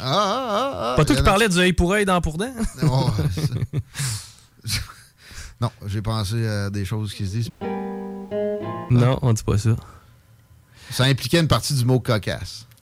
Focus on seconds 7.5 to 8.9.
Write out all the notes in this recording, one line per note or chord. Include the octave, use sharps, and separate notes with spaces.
G3 B3 A#4 G#5
G#3
A#2 F3 E4